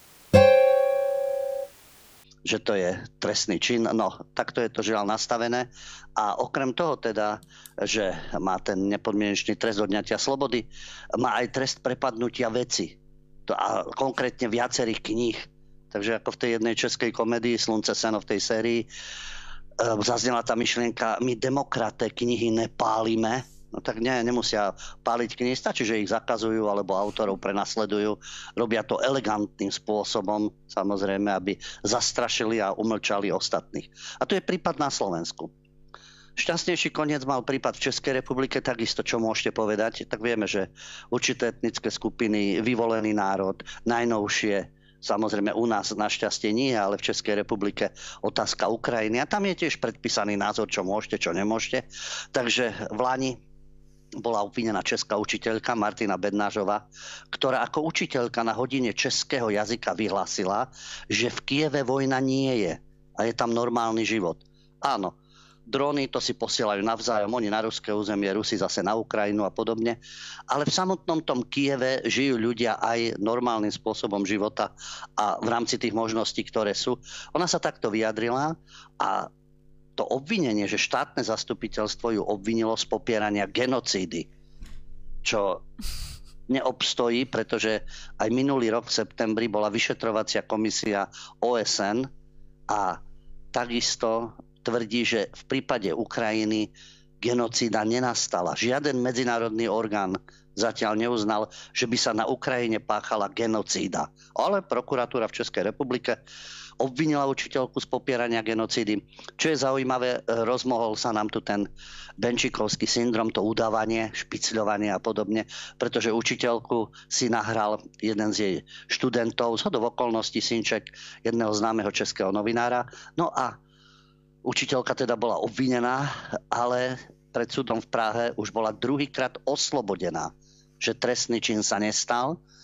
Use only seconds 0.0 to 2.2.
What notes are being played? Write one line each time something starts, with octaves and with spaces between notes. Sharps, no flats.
C5 C#5 F5 G5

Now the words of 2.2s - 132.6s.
že to je trestný čin. No, takto je to žiaľ nastavené. A okrem toho teda, že má ten nepodmienečný trest odňatia slobody, má aj trest prepadnutia veci. To, a konkrétne viacerých kníh. Takže ako v tej jednej českej komedii Slunce seno v tej sérii e, zaznela tá myšlienka, my demokraté knihy nepálime, No tak nie, nemusia páliť knihy, stačí, že ich zakazujú alebo autorov prenasledujú. Robia to elegantným spôsobom, samozrejme, aby zastrašili a umlčali ostatných. A to je prípad na Slovensku. Šťastnejší koniec mal prípad v Českej republike, takisto čo môžete povedať, tak vieme, že určité etnické skupiny, vyvolený národ, najnovšie, Samozrejme u nás našťastie nie, ale v Českej republike otázka Ukrajiny. A tam je tiež predpísaný názor, čo môžete, čo nemôžete. Takže v Lani bola obvinená česká učiteľka Martina Bednážová, ktorá ako učiteľka na hodine českého jazyka vyhlásila, že v Kieve vojna nie je a je tam normálny život. Áno, dróny to si posielajú navzájom, oni na ruské územie, Rusi zase na Ukrajinu a podobne. Ale v samotnom tom Kieve žijú ľudia aj normálnym spôsobom života a v rámci tých možností, ktoré sú. Ona sa takto vyjadrila a to obvinenie, že štátne zastupiteľstvo ju obvinilo z popierania genocídy, čo neobstojí, pretože aj minulý rok v septembri bola vyšetrovacia komisia OSN a takisto tvrdí, že v prípade Ukrajiny genocída nenastala. Žiaden medzinárodný orgán zatiaľ neuznal, že by sa na Ukrajine páchala genocída. Ale prokuratúra v Českej republike obvinila učiteľku z popierania genocídy. Čo je zaujímavé, e, rozmohol sa nám tu ten Benčikovský syndrom, to udávanie, špicľovanie a podobne, pretože učiteľku si nahral jeden z jej študentov, z hodov okolností synček jedného známeho českého novinára. No a učiteľka teda bola obvinená, ale pred súdom v Prahe už bola druhýkrát oslobodená, že trestný čin sa nestal